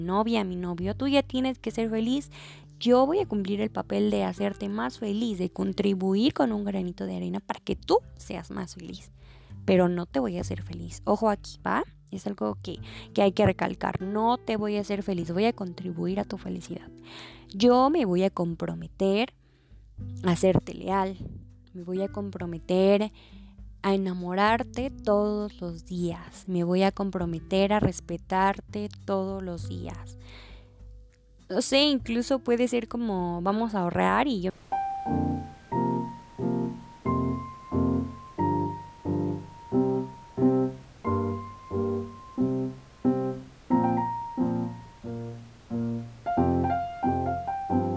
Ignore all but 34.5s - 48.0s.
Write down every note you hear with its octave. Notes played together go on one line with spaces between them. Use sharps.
G5
F2 D3 A#3 G5
C3 F3 A#3 A#5
C3 F3 A#3
F2 C3 A#3 C6
F2 C3 A#3
G2 D3 F3 A#5
G2 D3 F3
C3 G3 C4
C3 G3 C4
G2 G3 A#3 C6
G2 G3 A#3
C3 G3 C4
C3 G3 C4
A#2 F3 C4 A#5
G5
A#5
A#2 F3 C4
A#2 A#3
A#2 A#3
F5
F2 C3 F3 C4 G5
G5
F5
F2 C3 F3 C4 G5
F5
G5
G2 F3 C4 G5